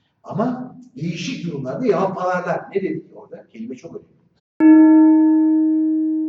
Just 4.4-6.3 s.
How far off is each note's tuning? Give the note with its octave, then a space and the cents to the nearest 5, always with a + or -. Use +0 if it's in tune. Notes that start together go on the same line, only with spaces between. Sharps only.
D#4 +15